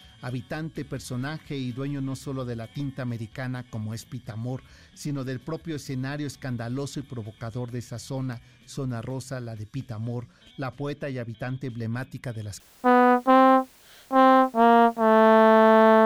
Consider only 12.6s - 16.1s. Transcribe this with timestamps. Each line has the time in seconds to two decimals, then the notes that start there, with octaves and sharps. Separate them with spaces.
12.85 B3
13.28 C4
14.13 C4
14.56 A#3
14.99 A3